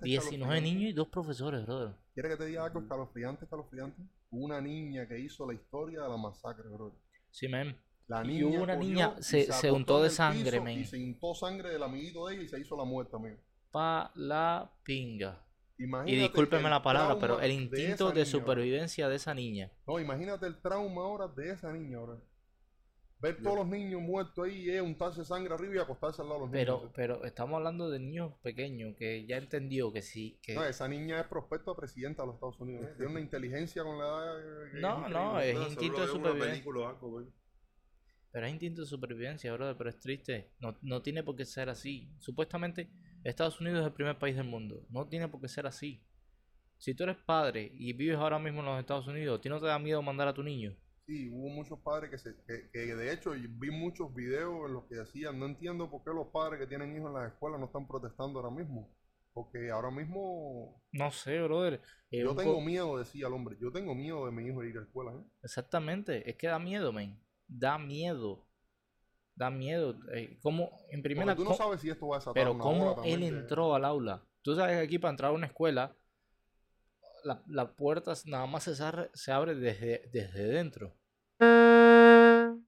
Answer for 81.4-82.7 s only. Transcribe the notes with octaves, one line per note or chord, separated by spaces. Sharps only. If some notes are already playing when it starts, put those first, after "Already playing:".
A#3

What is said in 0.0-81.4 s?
19 escalofriante? niños y dos profesores, brother. ¿Quieres que te diga algo escalofriante, escalofriante? Una niña que hizo la historia de la masacre, bro. Sí, men. La Y niña hubo una niña, se- se untó de sangre, men. Y se untó sangre del amiguito de ella y se hizo la muerte, amigo. Pa la pinga. Imagínate Y discúlpeme la palabra, pero el instinto de niña, supervivencia de esa niña. No, imagínate el trauma ahora de esa niña, bro. Ver todos los niños muertos ahí y ella untarse sangre arriba y acostarse al lado de los Pero, niños. pero estamos hablando de niños pequeños que ya entendió que sí, que No, esa niña es prospecto a presidenta de los Estados Unidos. ¿eh? Tiene una inteligencia con la edad. No, no, es instinto de supervivencia. algo. Pero es instinto de supervivencia, brother, pero es triste. No, no tiene por qué ser así. Supuestamente Estados Unidos es el primer país del mundo. No tiene por qué ser así. Si tú eres padre y vives ahora mismo en los Estados Unidos, ¿a ti no te da miedo mandar a tu niño? Sí, hubo muchos padres que, se, que, que de hecho vi muchos videos en los que decían, no entiendo por qué los padres que tienen hijos en las escuelas no están protestando ahora mismo. Porque ahora mismo No sé, brother. Eh, yo tengo miedo, decía el hombre, yo tengo miedo de mi hijo ir a la escuela. ¿eh? Exactamente, es que da miedo, men. Da miedo. Da miedo. Eh, ¿cómo, en primera, Porque tú no sabes si esto va a desatar pero una cómo él entró al aula? Tú sabes que aquí para entrar a una escuela, la, la puerta nada más se, abre- se abre desde, desde dentro.